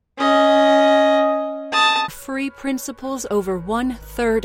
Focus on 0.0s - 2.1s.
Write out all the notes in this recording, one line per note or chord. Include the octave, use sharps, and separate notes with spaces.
C#4 D#5
A5 D#6